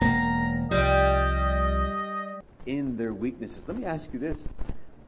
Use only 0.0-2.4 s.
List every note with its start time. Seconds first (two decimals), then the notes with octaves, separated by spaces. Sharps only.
0.01 E1 A#3 A#5
0.71 C2 F3 G3 D#5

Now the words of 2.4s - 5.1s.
in their weaknesses. Let me ask you this.